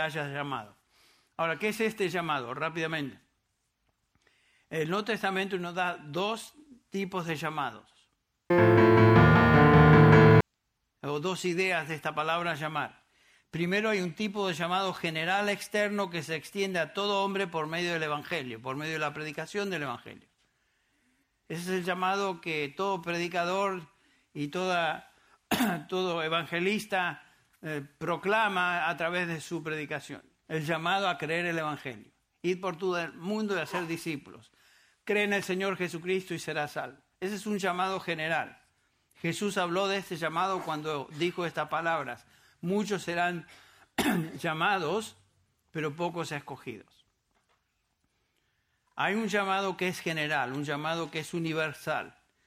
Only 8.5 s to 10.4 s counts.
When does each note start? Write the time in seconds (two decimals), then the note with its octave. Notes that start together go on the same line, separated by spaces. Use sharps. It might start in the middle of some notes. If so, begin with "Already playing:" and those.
Already playing: F3
8.58 A2
8.77 A2
8.97 A2
9.16 D#2
9.35 D#2
9.54 D3
9.73 D#2
9.93 A2
10.12 A2